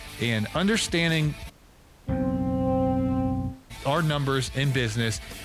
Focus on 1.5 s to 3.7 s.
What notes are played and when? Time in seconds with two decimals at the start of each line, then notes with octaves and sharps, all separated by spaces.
2.08 F#1 B1 E2 C4